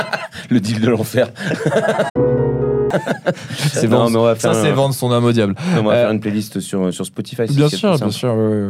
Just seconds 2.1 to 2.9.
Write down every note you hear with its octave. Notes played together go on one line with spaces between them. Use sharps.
C#2 B2 G#3 B4
A#4
G#4